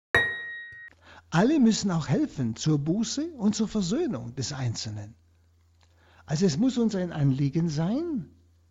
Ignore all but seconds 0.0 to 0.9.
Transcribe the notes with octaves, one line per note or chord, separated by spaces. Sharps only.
A#6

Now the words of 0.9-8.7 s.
Alle müssen auch helfen zur Buße und zur Versöhnung des Einzelnen. Also es muss uns ein Anliegen sein,